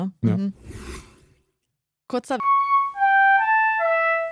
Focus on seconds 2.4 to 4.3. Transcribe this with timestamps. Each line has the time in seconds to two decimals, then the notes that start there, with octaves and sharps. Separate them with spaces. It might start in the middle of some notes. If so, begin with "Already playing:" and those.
Already playing: C#6
2.96 G5
3.38 A5
3.81 E5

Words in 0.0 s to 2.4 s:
Ne? Ja. Mhm. Kurzer